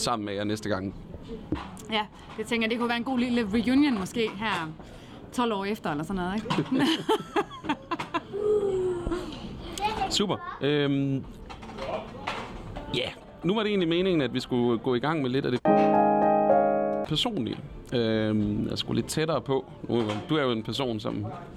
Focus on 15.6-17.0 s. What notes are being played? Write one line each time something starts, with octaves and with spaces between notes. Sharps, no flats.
D#3 G#3 C#4 D#5 G5
F5 G#5
D#5 G5
C#5 F5